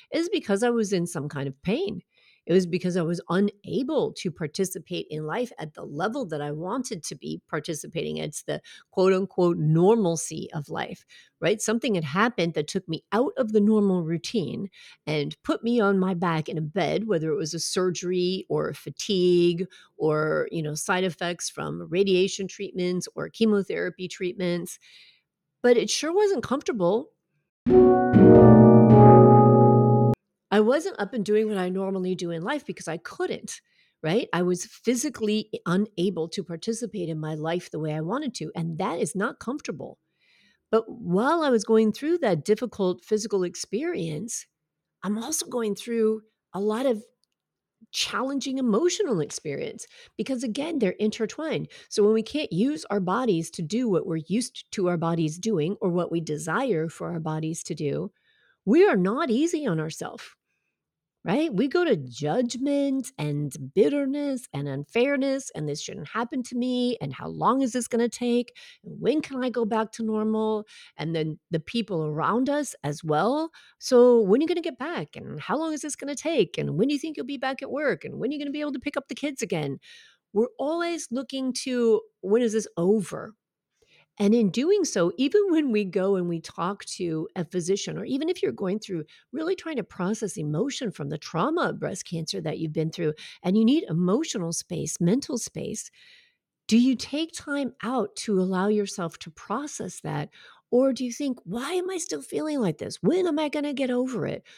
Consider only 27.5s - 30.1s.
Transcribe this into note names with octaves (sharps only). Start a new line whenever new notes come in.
B3 C#4 F#4
A#2 F#3 G#3 A#3 D#4
B2 A3 D5
B2 C#4 G#4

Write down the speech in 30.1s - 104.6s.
I wasn't up and doing what I normally do in life because I couldn't right? I was physically unable to participate in my life the way I wanted to. And that is not comfortable. But while I was going through that difficult physical experience, I'm also going through a lot of challenging emotional experience because again they're intertwined so when we can't use our bodies to do what we're used to our bodies doing or what we desire for our bodies to do we are not easy on ourselves right? We go to judgment and bitterness and unfairness, and this shouldn't happen to me. And how long is this going to take? when can I go back to normal? And then the people around us as well. So, when are you going to get back? And how long is this going to take? And when do you think you'll be back at work? And when are you going to be able to pick up the kids again? we're always looking to when is this over? And in doing so, even when we go and we talk to a physician, or even if you're going through really trying to process emotion from the trauma of breast cancer that you've been through, and you need emotional space, mental space, do you take time out to allow yourself to process that? Or do you think, why am I still feeling like this? When am I going to get over it?